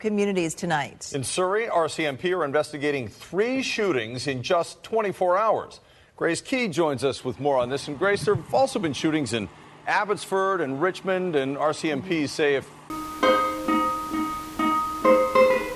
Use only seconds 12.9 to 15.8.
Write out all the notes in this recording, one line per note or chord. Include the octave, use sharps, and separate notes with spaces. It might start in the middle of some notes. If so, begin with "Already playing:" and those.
Already playing: D#4
D#4 C5
D#4
D#4
D#4
D#4 C5
C5
B4